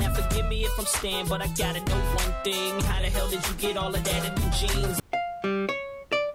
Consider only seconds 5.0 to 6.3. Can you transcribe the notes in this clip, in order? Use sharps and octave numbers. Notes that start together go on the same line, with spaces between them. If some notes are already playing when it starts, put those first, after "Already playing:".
F5
G3
C#5
D5